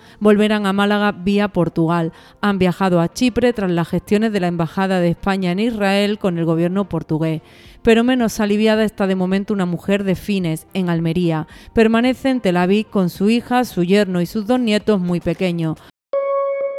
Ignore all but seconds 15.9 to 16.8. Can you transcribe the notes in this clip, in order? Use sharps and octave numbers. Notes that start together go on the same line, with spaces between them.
C#5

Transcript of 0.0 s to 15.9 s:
volverán a Málaga vía Portugal. Han viajado a Chipre tras las gestiones de la Embajada de España en Israel con el gobierno portugués. Pero menos aliviada está de momento una mujer de Fines, en Almería. Permanece en Tel Aviv con su hija, su yerno y sus dos nietos muy pequeños,